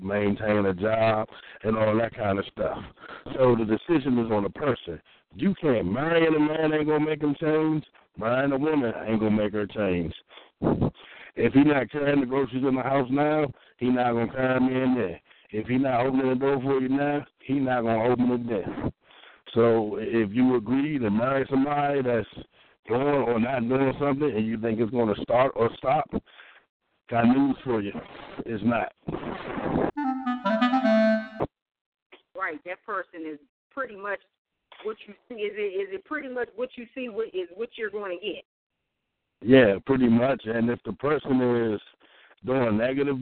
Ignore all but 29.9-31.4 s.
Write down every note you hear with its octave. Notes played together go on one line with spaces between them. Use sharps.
D4
C4
B3
G3
A3
B3
C4
A3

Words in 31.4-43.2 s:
Right. That person is pretty much what you see. Is it is it pretty much what you see what is what you're going to get? Yeah, pretty much. And if the person is doing negative